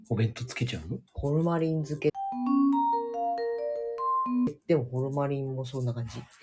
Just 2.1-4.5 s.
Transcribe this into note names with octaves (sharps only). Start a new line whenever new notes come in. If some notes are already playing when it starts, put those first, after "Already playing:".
G5
B3
C#4
A#5
A#4
F5
A#4
D5
A#4
C6
B3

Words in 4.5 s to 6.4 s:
ってもホルマリンもそんな感じ。